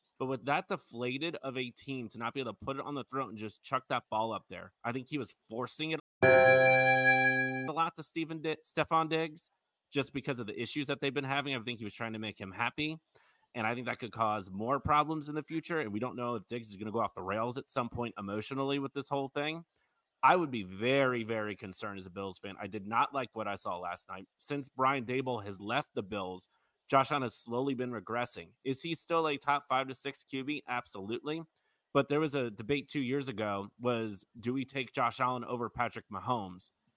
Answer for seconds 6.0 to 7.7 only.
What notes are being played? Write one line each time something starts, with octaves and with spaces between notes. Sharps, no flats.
C3 G5 G#6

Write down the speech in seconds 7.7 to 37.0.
a lot to Stephen Di- Stefon Diggs just because of the issues that they've been having. I think he was trying to make him happy. And I think that could cause more problems in the future. And we don't know if Diggs is going to go off the rails at some point emotionally with this whole thing. I would be very, very concerned as a Bills fan. I did not like what I saw last night. Since Brian Daboll has left the Bills, Josh Allen has slowly been regressing. Is he still a top five to six QB? Absolutely. But there was a debate two years ago was do we take Josh Allen over Patrick Mahomes?